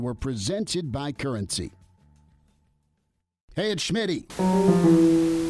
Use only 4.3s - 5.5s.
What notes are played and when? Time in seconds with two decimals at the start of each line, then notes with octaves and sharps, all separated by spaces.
4.39 F#3
4.53 G3
4.68 F3
4.83 E3